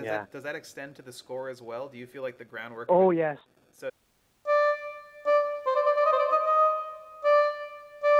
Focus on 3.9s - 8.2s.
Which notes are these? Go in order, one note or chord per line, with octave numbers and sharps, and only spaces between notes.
D5
D5
C5
D5
D5
D5
D#5
C5
D5
D#5
D#5
D5
D5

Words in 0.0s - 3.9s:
does yeah. that does that extend to the score as well? Do you feel like the groundwork? Oh yes. So